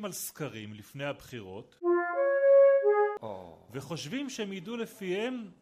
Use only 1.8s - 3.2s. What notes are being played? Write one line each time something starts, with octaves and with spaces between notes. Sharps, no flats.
F4
C#5
C#5
G#4